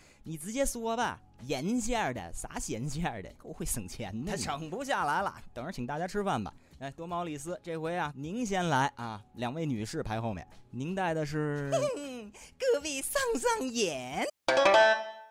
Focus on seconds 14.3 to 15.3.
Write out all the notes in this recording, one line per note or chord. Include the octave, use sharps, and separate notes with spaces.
C3
C#4
G3
A3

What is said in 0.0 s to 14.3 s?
你直接说吧。盐馅的，啥咸馅的？够会省钱的。他省不下来了，等着请大家吃饭吧。哎，多毛里斯，这回啊，您先来啊！两位女士排后面，您带的是？各位上上眼。